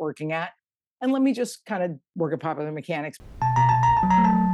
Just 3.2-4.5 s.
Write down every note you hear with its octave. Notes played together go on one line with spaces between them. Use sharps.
B2 A5
B2 A#5
B2 A5
C2 A#5
A5
F#3
A#5
A3
A5
F#3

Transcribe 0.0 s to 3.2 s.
working at and let me just kind of work at popular mechanics.